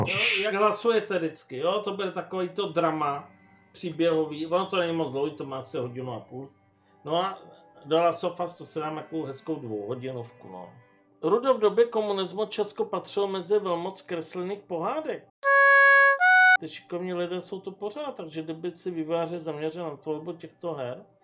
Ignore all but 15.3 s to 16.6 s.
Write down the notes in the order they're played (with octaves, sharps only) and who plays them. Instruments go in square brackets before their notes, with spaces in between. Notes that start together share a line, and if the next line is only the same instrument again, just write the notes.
[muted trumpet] C#5
F#5